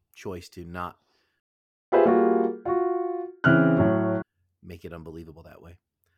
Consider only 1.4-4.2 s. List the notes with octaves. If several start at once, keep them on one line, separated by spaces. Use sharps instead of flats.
F4 G4 G#4 B4 C5 E5
G3 A#3 F4 F#4 G#4
F4 F#4
C#3 E3 C4 F6 F#6
A2 F#3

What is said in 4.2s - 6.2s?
make it unbelievable that way.